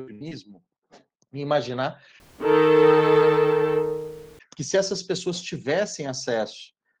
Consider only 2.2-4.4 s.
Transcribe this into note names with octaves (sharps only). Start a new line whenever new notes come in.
D#3 A4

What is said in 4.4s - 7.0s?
que se essas pessoas tivessem acesso